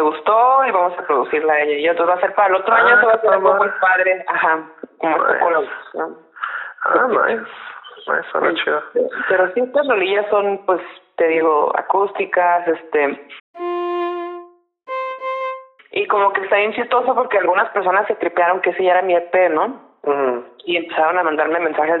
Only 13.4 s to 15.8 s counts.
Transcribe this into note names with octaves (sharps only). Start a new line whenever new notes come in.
F4
C5
C5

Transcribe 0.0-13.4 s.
gustó y vamos a producirla a ella y yo. Entonces va a ser para el otro año, ah, se va a hacer algo muy padre. Ajá, como nice. colaboración. Ah, nice. Nice, suena chido. Pero sí, estas rolillas son, pues, te digo, acústicas, este,